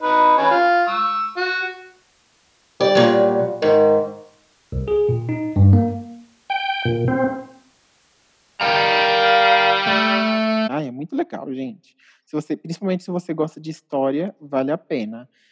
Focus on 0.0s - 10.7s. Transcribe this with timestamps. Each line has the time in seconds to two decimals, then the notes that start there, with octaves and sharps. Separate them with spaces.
0.02 D#4 B4
0.38 C#4 B4 G#5
0.51 F4
0.87 C#6 E6
1.37 F#4
2.81 G3 D5
2.95 A#2 F#3
3.62 G#2 D#3
4.72 C2
4.88 G#4
5.09 A#2
5.29 D#4
5.56 G2
5.73 A#3
6.50 G5
6.85 A#2
7.08 C4
8.61 G3 A#4 F5 G5 A#5
9.87 A3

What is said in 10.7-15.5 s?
Ah, é muito legal, gente. Se você, principalmente se você gosta de história, vale a pena.